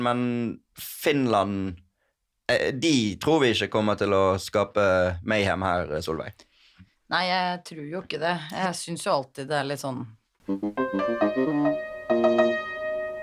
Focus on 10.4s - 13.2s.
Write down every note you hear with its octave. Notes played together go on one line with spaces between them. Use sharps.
G2
G#2
C3 C5
G2
D5
A#2
G#2 D#5
C3
D#3
D3
D#5
A#2 D#5
D#5
D#5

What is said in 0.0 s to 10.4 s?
Men Finland de tror vi ikke kommer til å skape mayhem her, Solveig. Nei, jeg tror jo ikke det. Jeg syns jo alltid det er litt sånn